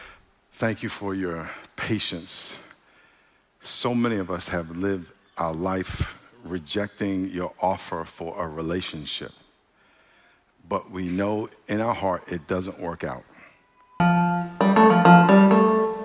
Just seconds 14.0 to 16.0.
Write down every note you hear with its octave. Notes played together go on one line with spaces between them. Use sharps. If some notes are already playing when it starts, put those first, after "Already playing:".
Already playing: F3
G3
A3
F3
F3
G3
A3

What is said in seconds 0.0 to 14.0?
Thank you for your patience. So many of us have lived our life rejecting your offer for a relationship, but we know in our heart it doesn't work out.